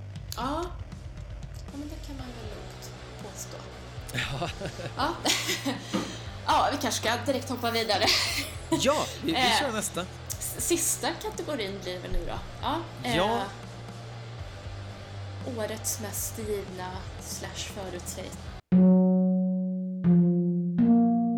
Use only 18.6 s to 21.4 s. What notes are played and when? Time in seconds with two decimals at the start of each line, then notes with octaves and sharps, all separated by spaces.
18.72 F#3
20.04 F3
20.78 A#3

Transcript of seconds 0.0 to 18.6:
ja. ja men det kan man väl lugnt påstå. Ja, Ja. ja, vi kanske ska direkt hoppa vidare. ja vi, vi Eh. kör nästa. Sista kategorin blir det nu då. Ja. eh, Ja. årets mest givna slash